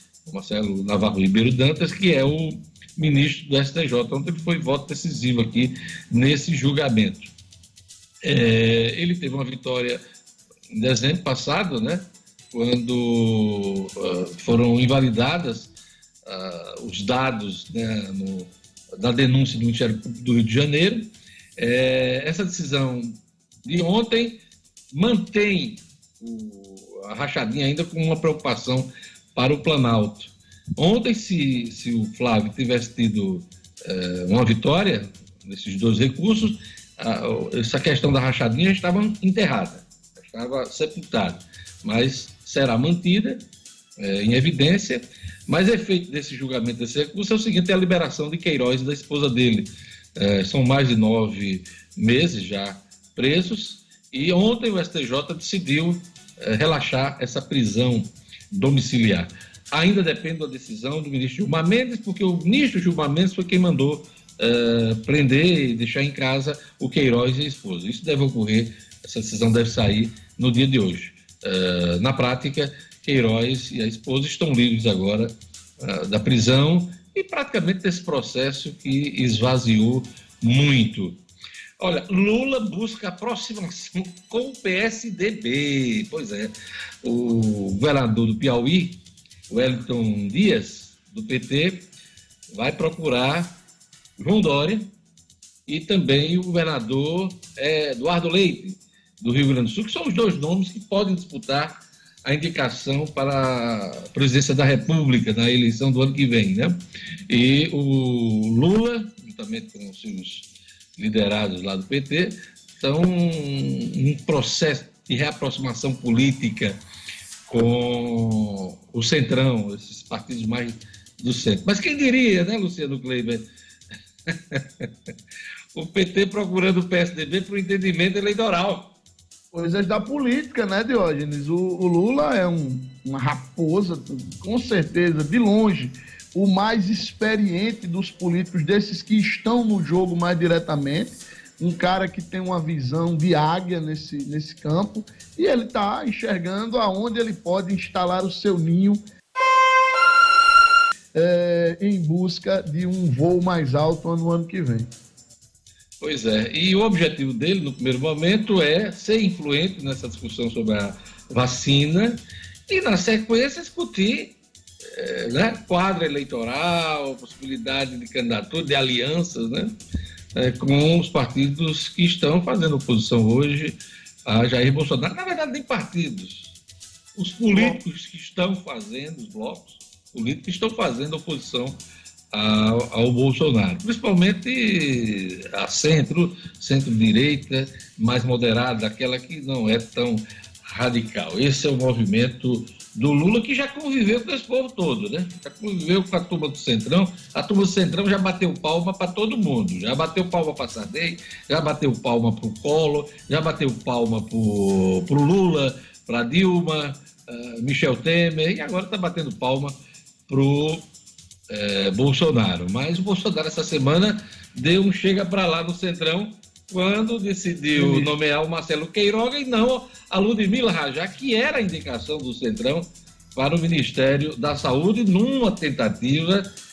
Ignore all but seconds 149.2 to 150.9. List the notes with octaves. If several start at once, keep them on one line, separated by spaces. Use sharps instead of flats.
C5
F6